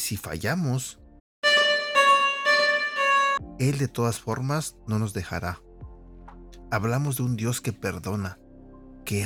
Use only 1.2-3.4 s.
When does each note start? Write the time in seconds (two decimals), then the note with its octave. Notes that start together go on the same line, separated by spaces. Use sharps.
1.44 D5
1.95 C#5
2.46 D5
2.97 C#5